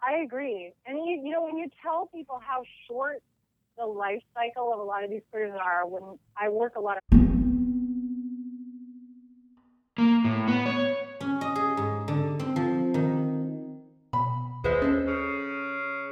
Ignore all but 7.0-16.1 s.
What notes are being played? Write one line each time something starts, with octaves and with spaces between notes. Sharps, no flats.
B3 C4
A#3
A2
B3
C#5
C#4
D#5
G#4
G#2
D3
C4
F3
D#3
B2 B5
D#2 G#3 B4 C5 E5
C#4 A4 C5
C#3